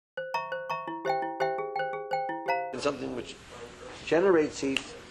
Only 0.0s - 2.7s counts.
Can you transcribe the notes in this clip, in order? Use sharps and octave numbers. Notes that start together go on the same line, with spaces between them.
C5
E5 A#5 C#6
C5
E5 A#5 C#6
E4
G4 C5 E5 G5
E4
G4 C5 E5 G5
G#4
C5 G5
G#4
C5 G5
E4
G4 C5 F5 A#5